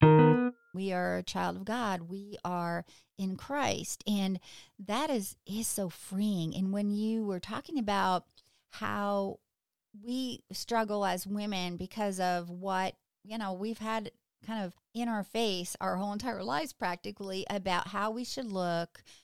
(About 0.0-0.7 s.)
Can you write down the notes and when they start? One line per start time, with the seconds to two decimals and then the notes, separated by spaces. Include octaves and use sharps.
0.02 D#3 A#4
0.19 B3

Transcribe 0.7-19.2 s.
We are a child of god. We are in christ. And that is is so freeing. And when you were talking about how we struggle as women because of what you know we've had kind of in our face our whole entire lives practically about how we should look